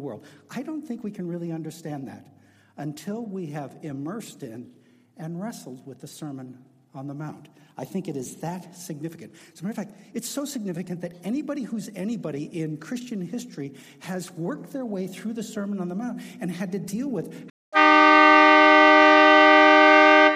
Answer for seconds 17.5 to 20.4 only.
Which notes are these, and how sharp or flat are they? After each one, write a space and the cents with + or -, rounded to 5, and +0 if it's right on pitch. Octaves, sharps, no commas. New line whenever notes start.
D#4 -30 G4 +0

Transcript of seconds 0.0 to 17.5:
world. I don't think we can really understand that until we have immersed in and wrestled with the Sermon on the Mount. I think it is that significant. As a matter of fact, it's so significant that anybody who's anybody in Christian history has worked their way through the Sermon on the Mount and had to deal with